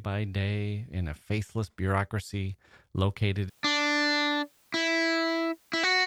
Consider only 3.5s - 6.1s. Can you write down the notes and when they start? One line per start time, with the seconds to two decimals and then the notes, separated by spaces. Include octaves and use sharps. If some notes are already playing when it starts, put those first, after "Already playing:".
3.64 D4
4.74 E4
5.73 E4
5.83 F#4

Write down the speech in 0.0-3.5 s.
by day in a faceless bureaucracy located